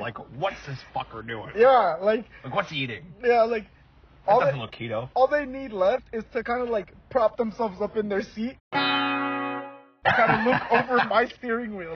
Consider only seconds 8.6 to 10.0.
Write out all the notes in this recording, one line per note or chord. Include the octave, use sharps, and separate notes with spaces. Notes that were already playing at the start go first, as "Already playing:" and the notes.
B2 C#4